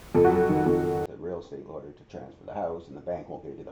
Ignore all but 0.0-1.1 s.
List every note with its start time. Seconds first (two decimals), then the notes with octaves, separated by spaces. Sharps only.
0.15 F2 A4
0.24 F#4
0.31 F#3 A4
0.49 D#3
0.66 F2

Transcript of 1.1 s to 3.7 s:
the real estate lawyer to transfer the house, and the bank won't give you the